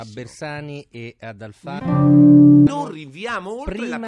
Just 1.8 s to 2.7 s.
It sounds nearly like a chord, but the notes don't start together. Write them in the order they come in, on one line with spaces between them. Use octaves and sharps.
C4 F3 D4 C#3 G3